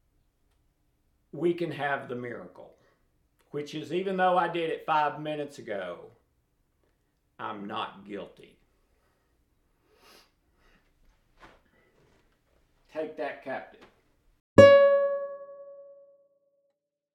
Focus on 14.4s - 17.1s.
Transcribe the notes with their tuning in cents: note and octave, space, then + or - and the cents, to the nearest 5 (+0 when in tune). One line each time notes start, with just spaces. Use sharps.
C#5 +20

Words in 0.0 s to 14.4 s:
we can have the miracle, which is even though I did it five minutes ago, I'm not guilty. Take that captive.